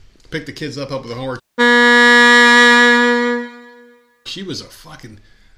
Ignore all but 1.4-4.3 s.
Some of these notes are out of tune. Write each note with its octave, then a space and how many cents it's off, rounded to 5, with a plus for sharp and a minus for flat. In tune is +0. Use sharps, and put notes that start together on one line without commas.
B3 -45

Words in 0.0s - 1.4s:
pick the kids up, help with the homework.